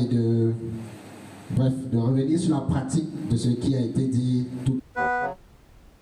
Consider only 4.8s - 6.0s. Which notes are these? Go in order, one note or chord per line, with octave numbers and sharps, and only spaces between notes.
D#2 B3 B4
C#3 F#3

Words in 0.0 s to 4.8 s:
et de Bref, de revenir sur la pratique de ce qui a été dit tout